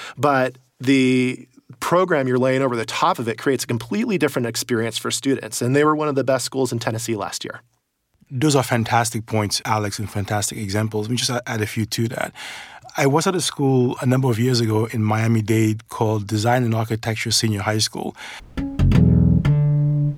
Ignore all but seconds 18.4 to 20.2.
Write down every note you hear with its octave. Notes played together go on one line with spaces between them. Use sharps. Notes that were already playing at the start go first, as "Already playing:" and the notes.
C#4
F1
B1 E2
D3